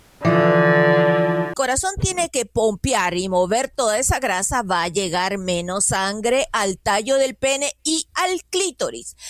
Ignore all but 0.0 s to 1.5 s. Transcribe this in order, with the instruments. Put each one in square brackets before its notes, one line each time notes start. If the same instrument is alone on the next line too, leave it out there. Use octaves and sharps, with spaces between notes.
[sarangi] D3 [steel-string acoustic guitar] E3 F3